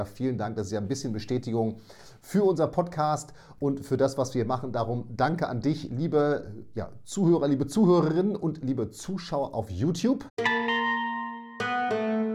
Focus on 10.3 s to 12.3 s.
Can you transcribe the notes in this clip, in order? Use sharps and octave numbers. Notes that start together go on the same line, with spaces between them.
A#3
A5 B5
A#5 C6
B3
A3